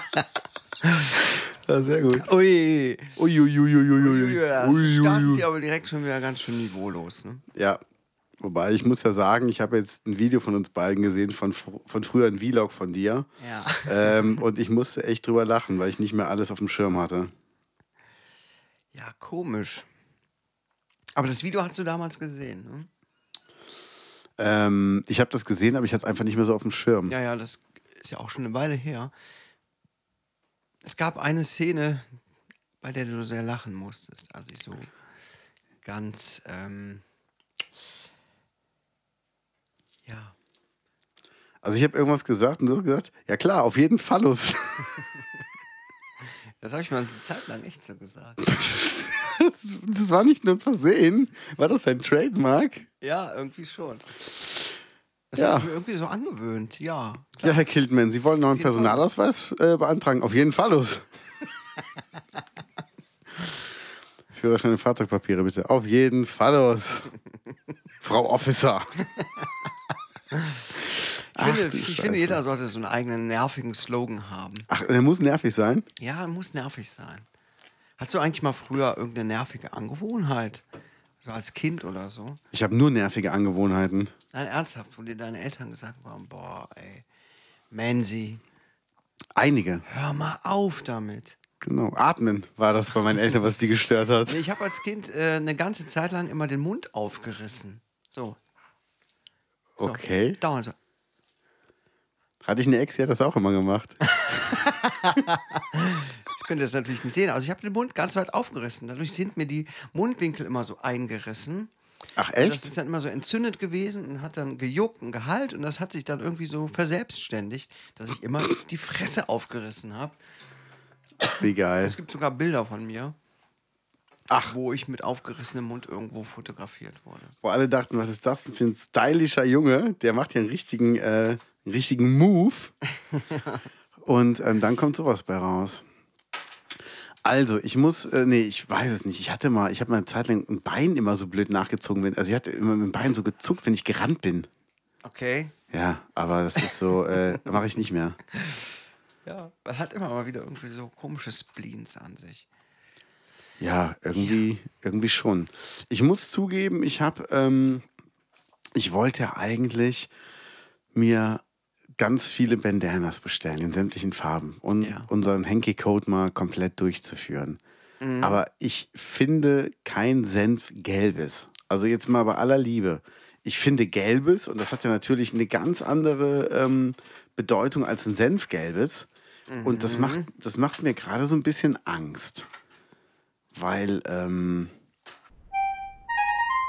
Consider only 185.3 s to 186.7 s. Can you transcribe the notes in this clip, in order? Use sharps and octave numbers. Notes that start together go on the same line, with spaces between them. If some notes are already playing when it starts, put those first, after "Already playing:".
G5
A#5
G#5
A#5
A#5
C6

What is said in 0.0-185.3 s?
Ja, sehr gut. Ui. Uiuiuiuiui. Das startet ja aber direkt schon wieder ganz schön niveaulos. Ne? Ja, wobei ich muss ja sagen, ich habe jetzt ein Video von uns beiden gesehen, von, von früher ein Vlog von dir. Ja. Ähm, und ich musste echt drüber lachen, weil ich nicht mehr alles auf dem Schirm hatte. Ja, komisch. Aber das Video hast du damals gesehen, ne? Ähm, ich habe das gesehen, aber ich hatte es einfach nicht mehr so auf dem Schirm. Ja, ja, das ist ja auch schon eine Weile her. Es gab eine Szene, bei der du sehr lachen musstest, als ich so ganz, ähm, ja, Also ich habe irgendwas gesagt und du hast gesagt, ja klar, auf jeden Fall. das habe ich mal eine Zeit lang echt so gesagt. Das war nicht nur ein Versehen. War das ein Trademark? ja, irgendwie schon. Das Ja. habe ich mir irgendwie so angewöhnt, ja. Ja, Herr Kiltman, Sie wollen noch einen. Personalausweis äh, beantragen? Auf jeden Fall los. Führerschein und Fahrzeugpapiere bitte. Auf jeden Fall los. Frau Officer. Ich finde, Ach, ich Scheiße. finde, jeder sollte so einen eigenen nervigen Slogan haben. Ach, der muss nervig sein. Ja, muss nervig sein. Hattest du eigentlich mal früher irgendeine nervige Angewohnheit? So als Kind oder so? Ich habe nur nervige Angewohnheiten. Nein, ernsthaft, wo dir deine Eltern gesagt haben, boah, ey, Menzi, Einige. hör mal auf damit. Genau. Atmen war das bei meinen Eltern, was die gestört hat. Ich habe als Kind äh, eine ganze Zeit lang immer den Mund aufgerissen. So. so. Okay. Dauernd so. Hatte ich eine Ex, die hat das auch immer gemacht. Ich könnte das natürlich nicht sehen, also ich habe den Mund ganz weit aufgerissen. Dadurch sind mir die Mundwinkel immer so eingerissen. Ach Und Das echt? ist dann immer so entzündet gewesen und hat dann gejuckt und gehalt und das hat sich dann irgendwie so verselbstständigt, dass ich immer die Fresse aufgerissen habe. Wie geil. Es gibt sogar Bilder von mir, Ach, wo ich mit aufgerissenem Mund irgendwo fotografiert wurde. wo alle dachten, was ist das denn für ein stylischer Junge? Der macht ja einen richtigen, äh, einen richtigen Move. Und ähm, dann kommt sowas bei raus. Also, ich muss, äh, nee, ich weiß es nicht. Ich hatte mal, ich habe mal eine Zeit lang ein Bein immer so blöd nachgezogen. Wenn, also, ich hatte immer mit dem Bein so gezuckt, wenn ich gerannt bin. Okay. Ja, aber das ist so, äh, mache ich nicht mehr. Ja, man hat immer mal wieder irgendwie so komische Spleens an sich. Ja, irgendwie, irgendwie schon. Ich muss zugeben, ich habe, ähm, ich wollte eigentlich mir ganz viele Bandanas bestellen in sämtlichen Farben und Ja. unseren Henky Code mal komplett durchzuführen. Aber ich finde kein Senf gelbes. Also jetzt mal bei aller Liebe. Ich finde gelbes, und das hat ja natürlich eine ganz andere ähm, Bedeutung als ein Senfgelbes. Und das macht, das macht mir gerade so ein bisschen Angst. Weil, ähm,